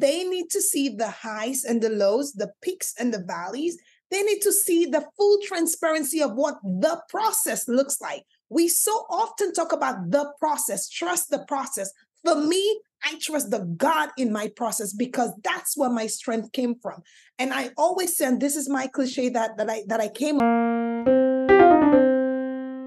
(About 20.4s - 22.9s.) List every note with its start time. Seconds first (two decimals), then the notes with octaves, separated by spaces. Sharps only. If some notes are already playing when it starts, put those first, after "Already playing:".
Already playing: A#3
21.06 C4
21.49 G4
21.59 F4
21.70 D#4
21.82 D4
21.92 C4